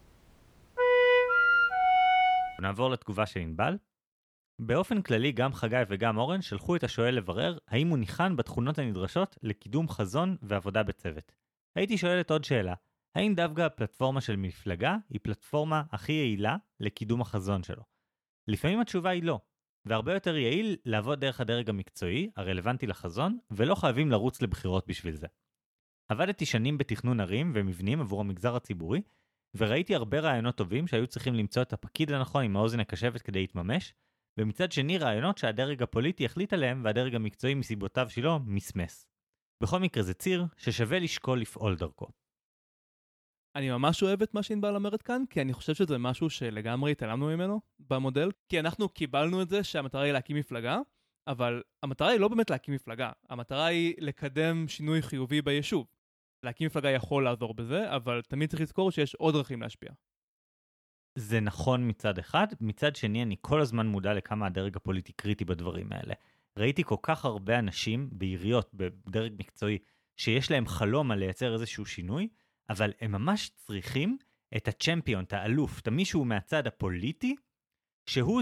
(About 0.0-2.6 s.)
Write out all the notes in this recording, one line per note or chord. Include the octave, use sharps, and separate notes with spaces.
B4
F6
F#5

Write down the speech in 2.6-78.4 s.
נעבור לתגובה של ענבל. באופן כללי, גם חגי וגם אורן שלחו את השואל לברר האם הוא ניחן בתכונות הנדרשות לקידום חזון ועבודה בצוות. הייתי שואלת עוד שאלה, האם דווקא הפלטפורמה של מפלגה היא פלטפורמה הכי יעילה לקידום החזון שלו? לפעמים התשובה היא לא, והרבה יותר יעיל לעבוד דרך הדרג המקצועי, הרלוונטי לחזון, ולא חייבים לרוץ לבחירות בשביל זה. עבדתי שנים בתכנון ערים ומבנים עבור המגזר הציבורי, וראיתי הרבה רעיונות טובים שהיו צריכים למצוא את הפקיד הנכון עם האוזן הקשבת כדי להתממש, ומצד שני רעיונות שהדרג הפוליטי החליט עליהם והדרג המקצועי מסיבותיו שלו מסמס. בכל מקרה זה ציר ששווה לשקול לפעול דרכו. אני ממש אוהב את מה שענבל אומרת כאן, כי אני חושב שזה משהו שלגמרי התעלמנו ממנו במודל, כי אנחנו קיבלנו את זה שהמטרה היא להקים מפלגה, אבל המטרה היא לא באמת להקים מפלגה, המטרה היא לקדם שינוי חיובי ביישוב. להקים מפלגה יכול לעזור בזה, אבל תמיד צריך לזכור שיש עוד דרכים להשפיע. זה נכון מצד אחד, מצד שני אני כל הזמן מודע לכמה הדרג הפוליטי קריטי בדברים האלה. ראיתי כל כך הרבה אנשים בעיריות, בדרג מקצועי, שיש להם חלום על לייצר איזשהו שינוי, אבל הם ממש צריכים את הצ'מפיון, את האלוף, את המישהו מהצד הפוליטי, שהוא